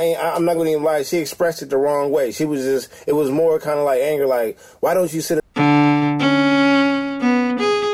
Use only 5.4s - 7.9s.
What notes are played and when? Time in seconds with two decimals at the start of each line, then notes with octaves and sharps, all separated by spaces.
5.56 D3
6.20 C#4
7.21 B3
7.60 G#4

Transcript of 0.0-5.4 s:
I'm not going to even lie. She expressed it the wrong way. She was just it was more kind of like anger, like why don't you sit